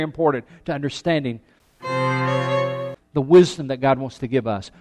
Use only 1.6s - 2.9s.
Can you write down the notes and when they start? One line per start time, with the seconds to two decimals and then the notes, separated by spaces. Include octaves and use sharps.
1.84 C3 F3 C5
2.26 C#5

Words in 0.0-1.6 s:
important to understanding